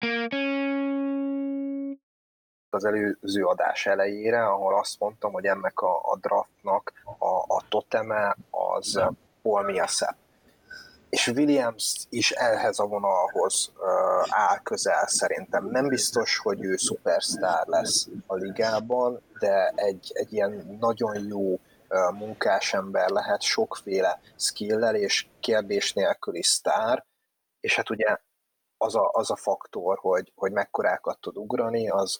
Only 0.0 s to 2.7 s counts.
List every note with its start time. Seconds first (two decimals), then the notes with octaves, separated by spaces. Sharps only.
0.03 A#3
0.32 C#4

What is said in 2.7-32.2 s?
az előző adás elejére, ahol azt mondtam, hogy ennek a, a draftnak a, a toteme az Paul Millsap. És Williams is ehhez a vonalhoz uh, áll közel szerintem. Nem biztos, hogy ő szupersztár lesz a ligában, de egy, egy ilyen nagyon jó uh, munkásember lehet sokféle skill és kérdés nélküli sztár, és hát ugye az a, az a faktor, hogy, hogy mekkorákat tud ugrani, az,